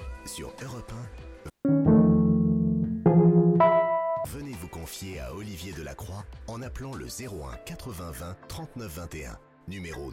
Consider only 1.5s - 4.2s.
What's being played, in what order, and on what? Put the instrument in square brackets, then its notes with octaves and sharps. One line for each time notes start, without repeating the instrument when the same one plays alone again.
[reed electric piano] D#3 C#4
E2 D#3 F3 A3
E3 F3 F4 G#4
E5 B5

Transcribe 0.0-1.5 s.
Sur Europe 1,